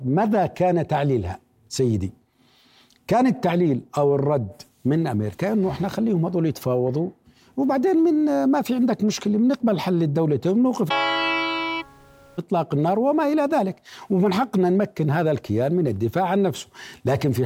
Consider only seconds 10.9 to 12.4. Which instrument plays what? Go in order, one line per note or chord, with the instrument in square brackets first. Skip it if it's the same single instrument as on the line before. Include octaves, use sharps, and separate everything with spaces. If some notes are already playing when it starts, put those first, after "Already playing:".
Already playing: [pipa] C#3 C#4 [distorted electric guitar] E4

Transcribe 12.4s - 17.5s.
إطلاق النار وما إلى ذلك. ومن حقنا نمكن هذا الكيان من الدفاع عن نفسه. لكن في